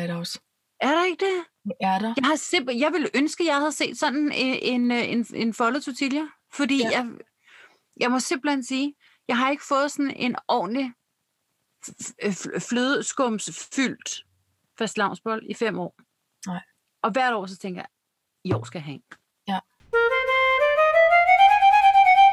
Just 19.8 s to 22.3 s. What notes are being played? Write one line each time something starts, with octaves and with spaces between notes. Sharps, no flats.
A#4
C5
C5
D5
D#5
E5
F5
F#5
G5
G#5
G5
G#5
G5
G5
F#5
G5